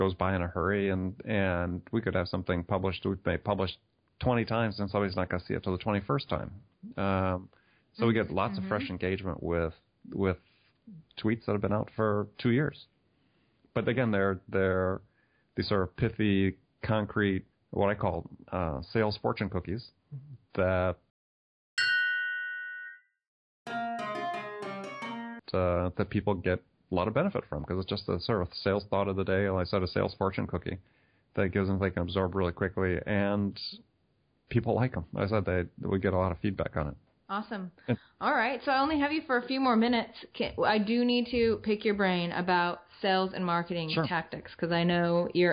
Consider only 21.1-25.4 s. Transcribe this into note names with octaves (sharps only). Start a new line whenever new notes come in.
F#6 G6 A#6 B6 F7 G7
A#3
G#3
F4
G#3
G3
C#5
A#3